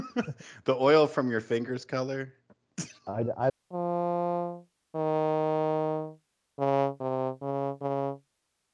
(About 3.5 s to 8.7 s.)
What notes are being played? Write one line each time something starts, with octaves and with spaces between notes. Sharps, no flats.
F3
D#3
C#3
C3
C#3
C#3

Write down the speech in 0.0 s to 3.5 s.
the oil from your fingers color? I, I